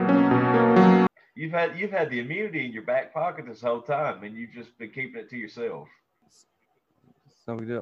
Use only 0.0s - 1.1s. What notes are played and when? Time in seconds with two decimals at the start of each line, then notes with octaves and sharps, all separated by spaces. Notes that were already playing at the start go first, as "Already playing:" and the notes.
Already playing: B2 F#3 A#3
0.09 C#4
0.31 B2
0.54 A#3
0.76 F#3